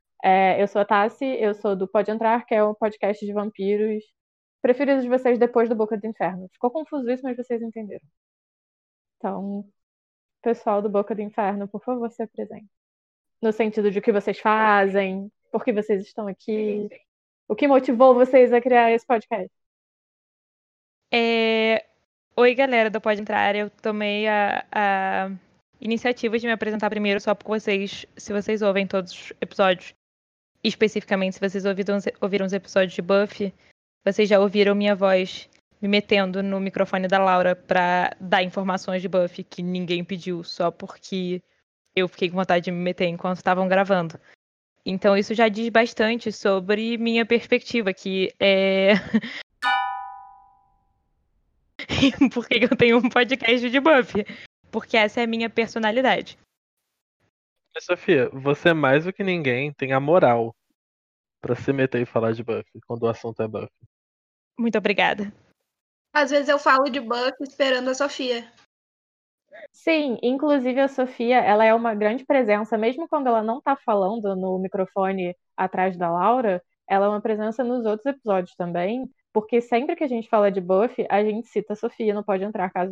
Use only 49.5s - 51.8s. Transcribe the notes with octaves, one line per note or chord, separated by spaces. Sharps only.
G5 G#5 B5 D#6 F#6 A6